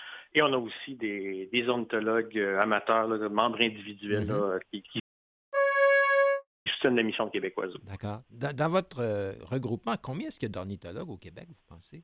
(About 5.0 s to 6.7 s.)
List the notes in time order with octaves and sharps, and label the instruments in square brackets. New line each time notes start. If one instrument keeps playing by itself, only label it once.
[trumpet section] C#5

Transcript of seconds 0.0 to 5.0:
Et on a aussi des, des ornithologues euh, amateurs, là, membres individuels là, qui, qui